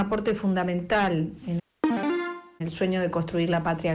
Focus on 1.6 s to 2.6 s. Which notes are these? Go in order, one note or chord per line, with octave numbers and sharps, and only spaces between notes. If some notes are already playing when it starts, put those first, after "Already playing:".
D#4
A#3
G3
D4
F4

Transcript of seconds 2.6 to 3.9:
el sueño de construir la patria